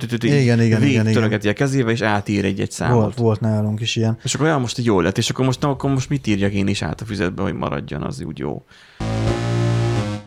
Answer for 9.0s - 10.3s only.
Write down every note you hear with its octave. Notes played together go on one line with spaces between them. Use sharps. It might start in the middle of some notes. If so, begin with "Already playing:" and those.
Already playing: A1 A2
A#1 A#2
G#2